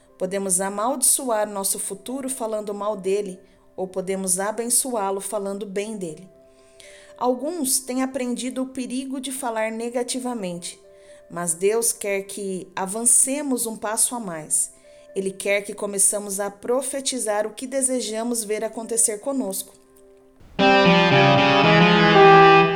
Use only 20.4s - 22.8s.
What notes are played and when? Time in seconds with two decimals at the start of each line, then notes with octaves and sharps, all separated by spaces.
20.60 G3 C4
20.85 F3
21.11 C#3 G3
21.37 C#3
21.63 E3 G#3
21.80 F3
21.98 E3
22.15 G4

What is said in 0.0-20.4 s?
Podemos amaldiçoar nosso futuro falando mal dele, ou podemos abençoá-lo falando bem dele. Alguns têm aprendido o perigo de falar negativamente, mas Deus quer que avancemos um passo a mais. Ele quer que começamos a profetizar o que desejamos ver acontecer conosco.